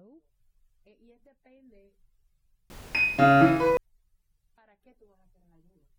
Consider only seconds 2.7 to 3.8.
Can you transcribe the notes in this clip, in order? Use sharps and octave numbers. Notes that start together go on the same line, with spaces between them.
D#7
C#3
E3
B4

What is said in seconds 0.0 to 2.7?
No. Eh, y es depende